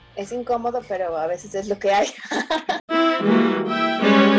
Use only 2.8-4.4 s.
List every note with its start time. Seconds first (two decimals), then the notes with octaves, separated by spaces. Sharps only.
2.92 C4 E4
3.22 E3 G3 G#3 A#3 F#4
3.68 E4 E5 G5
4.01 G3 G#3 C#4 G4 B4 C#5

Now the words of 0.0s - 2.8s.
Es incómodo, pero a veces es lo que hay.